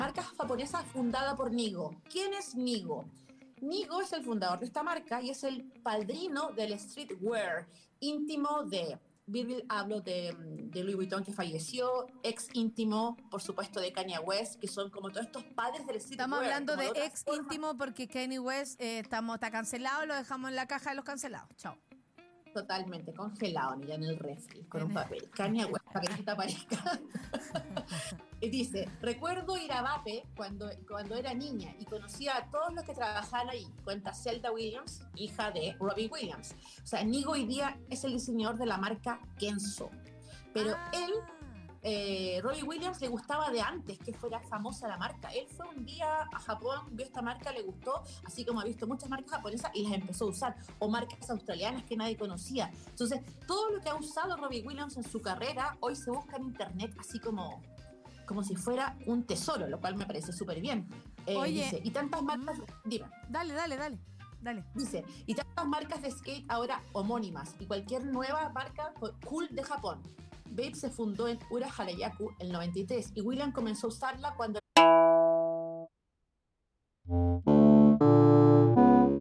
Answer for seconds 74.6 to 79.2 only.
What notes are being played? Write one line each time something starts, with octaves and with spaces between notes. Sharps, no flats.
E3
F2
D2 A3
A#2 D3
C#2 B3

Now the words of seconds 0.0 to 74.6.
Marca japonesa fundada por Nigo. ¿Quién es Nigo? Nigo es el fundador de esta marca y es el padrino del streetwear íntimo de Virgil hablo de, de Louis Vuitton que falleció, ex íntimo, por supuesto, de Kanye West, que son como todos estos padres del streetwear. Estamos hablando de ex formas. íntimo porque Kanye West eh, estamos, está cancelado, lo dejamos en la caja de los cancelados. Chao. Totalmente congelado, mira, en el refri, con un el- papel. Kanye West, para que no te aparezca. y dice, recuerdo ir a Vape cuando, cuando era niña y conocía a todos los que trabajaban ahí. Cuenta Zelda Williams, hija de Robbie Williams. O sea, Nigo hoy día es el diseñador de la marca Kenzo. Pero Ah. él eh, Robbie Williams le gustaba de antes que fuera famosa la marca. Él fue un día a Japón, vio esta marca, le gustó, así como ha visto muchas marcas japonesas y las empezó a usar, o marcas australianas que nadie conocía. Entonces, todo lo que ha usado Robbie Williams en su carrera hoy se busca en internet, así como, como si fuera un tesoro, lo cual me parece súper bien. Eh, Oye. dice, y tantas marcas, dime. Dale, dale, dale. Dale. Dice, y tantas marcas de skate ahora homónimas y cualquier nueva marca co- cool de Japón. Babe se fundó en Ura Harayaku en el 93 y William comenzó a usarla cuando